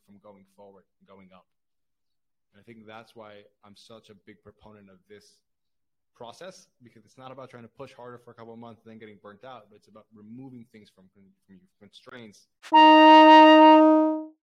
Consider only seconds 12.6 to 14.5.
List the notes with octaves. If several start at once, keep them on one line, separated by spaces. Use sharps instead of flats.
D#4 A#5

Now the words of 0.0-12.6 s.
from going forward and going up. And I think that's why I'm such a big proponent of this process because it's not about trying to push harder for a couple of months and then getting burnt out, but it's about removing things from, from you, constraints,